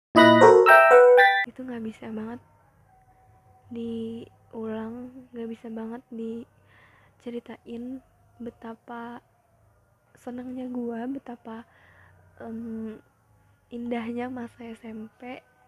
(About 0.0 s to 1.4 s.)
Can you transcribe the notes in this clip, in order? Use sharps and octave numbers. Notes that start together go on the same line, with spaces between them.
A#2 E4 D#5 B5 F#6 A#6
F#4 A4 A#4 C5
E5 G5 A#5 E6
B4 F#5
G5 A6 B6